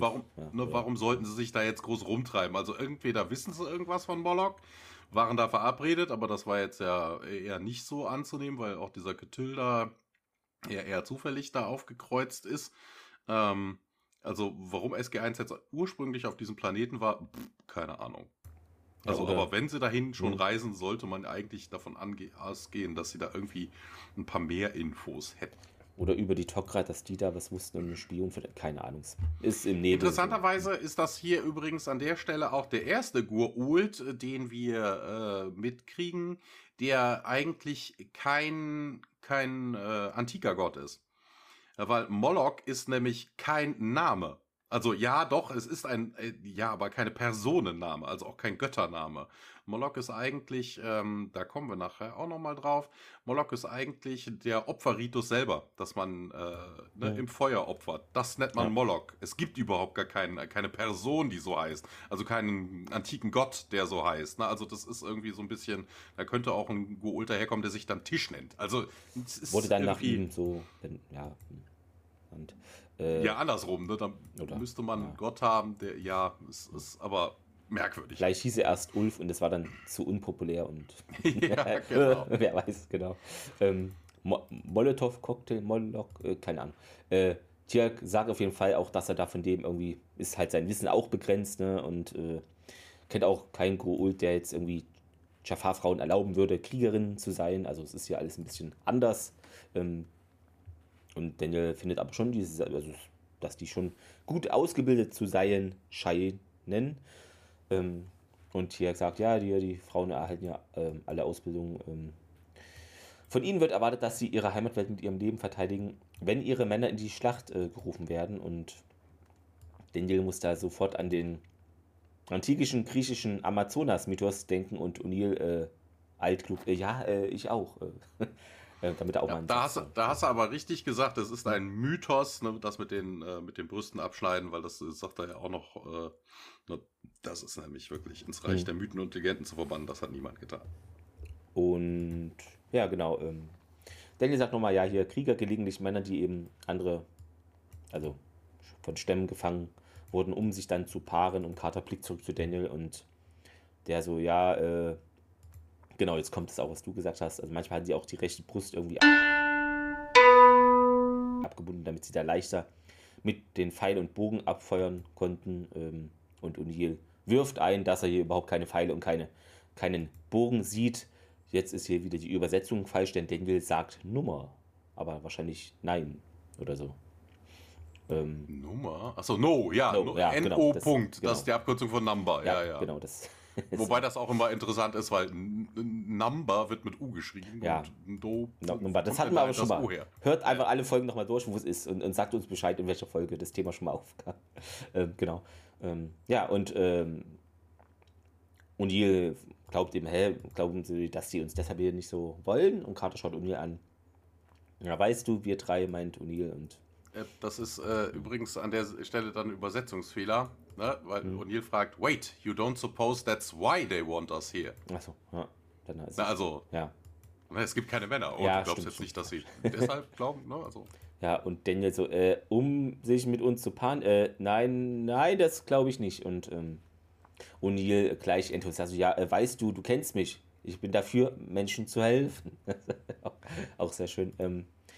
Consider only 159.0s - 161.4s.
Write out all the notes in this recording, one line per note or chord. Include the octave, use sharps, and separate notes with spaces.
D4
B3